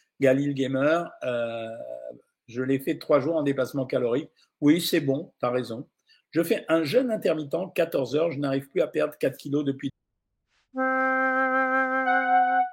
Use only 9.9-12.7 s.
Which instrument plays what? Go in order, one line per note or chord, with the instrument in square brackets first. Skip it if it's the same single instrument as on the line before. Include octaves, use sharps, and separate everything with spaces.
[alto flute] C4
[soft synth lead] F#5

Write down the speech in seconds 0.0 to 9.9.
Galil Gamer, je l'ai fait trois jours en dépassement calorique. Oui, c'est bon, tu raison. Je fais un jeûne intermittent, 14 heures, je n'arrive plus à perdre 4 kilos depuis